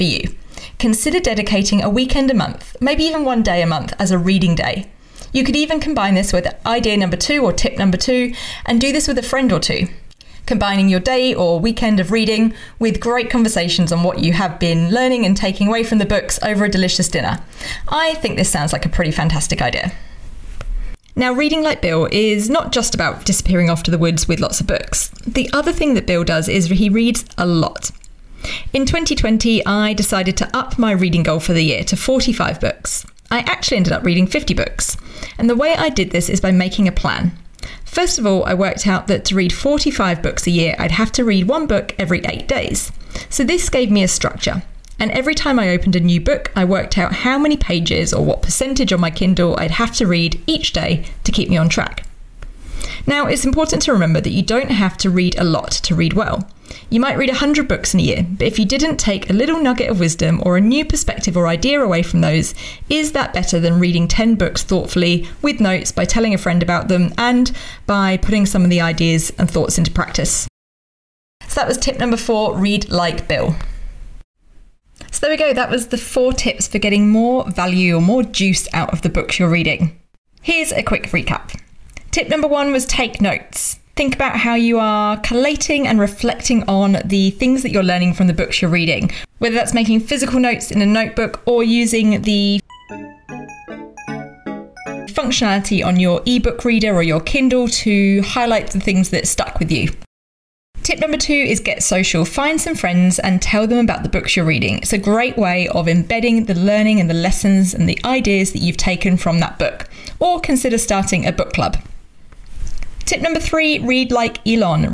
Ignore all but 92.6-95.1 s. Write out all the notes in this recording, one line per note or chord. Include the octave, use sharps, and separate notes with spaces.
B5
A2 G#3 D4 A5
D3 G#3 B3 G#5
G#5
E3 A3 D4
G#5
D3 A3 C#4 F#5
E3 G#3 C#4
F#5
D3 F#3 A3 C#4 G#5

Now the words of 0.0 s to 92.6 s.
you, consider dedicating a weekend a month, maybe even one day a month, as a reading day. You could even combine this with idea number two or tip number two and do this with a friend or two combining your day or weekend of reading with great conversations on what you have been learning and taking away from the books over a delicious dinner. I think this sounds like a pretty fantastic idea. Now, reading like Bill is not just about disappearing off to the woods with lots of books. The other thing that Bill does is he reads a lot. In 2020, I decided to up my reading goal for the year to 45 books. I actually ended up reading 50 books. And the way I did this is by making a plan. First of all, I worked out that to read 45 books a year, I'd have to read one book every eight days. So this gave me a structure. And every time I opened a new book, I worked out how many pages or what percentage on my Kindle I'd have to read each day to keep me on track. Now, it's important to remember that you don't have to read a lot to read well. You might read 100 books in a year, but if you didn't take a little nugget of wisdom or a new perspective or idea away from those, is that better than reading 10 books thoughtfully with notes by telling a friend about them and by putting some of the ideas and thoughts into practice? So that was tip number four read like Bill. So there we go, that was the four tips for getting more value or more juice out of the books you're reading. Here's a quick recap. Tip number one was take notes. Think about how you are collating and reflecting on the things that you're learning from the books you're reading, whether that's making physical notes in a notebook or using the